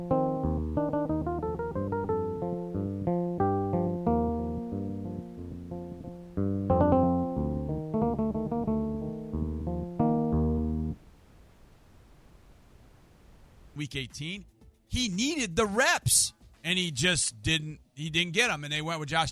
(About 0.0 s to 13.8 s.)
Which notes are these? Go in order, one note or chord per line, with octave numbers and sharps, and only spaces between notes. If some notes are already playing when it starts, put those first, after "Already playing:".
Already playing: F3
D#3 C4
D#2
D#3 D4
D4
D#2 D#4
F4
F3 A4
A#4
G2 C5
A#4
F2 A4
F3
G2
F3
G2 G4
F3
D#2 A#3
F3
G2
F3
F2
F3
F3
G2
F2 C4
D4
C4
F3
D2
D#3
A3
D2 A#3
A3
D#3 A3
A#3
D2 A3
D#3
D#2
F3
D#3 A#3
D#2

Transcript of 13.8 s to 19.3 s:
week 18, he needed the reps and he just didn't he didn't get them and they went with Josh